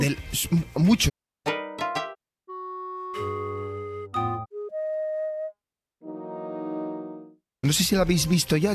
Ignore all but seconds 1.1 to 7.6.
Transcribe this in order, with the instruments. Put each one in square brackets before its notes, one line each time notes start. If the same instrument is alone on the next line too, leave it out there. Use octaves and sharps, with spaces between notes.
[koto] G3 D#4 A#4 B4
F4 E5
G4 E5 G5
[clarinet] F#4
[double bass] G2 [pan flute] G#4
[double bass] F2 A2 [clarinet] B3 [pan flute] F4 [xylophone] G5 D#6
[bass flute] G#4
D#5
[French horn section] E3 F#3 A#3 D#4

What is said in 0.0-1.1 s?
Del- mucho,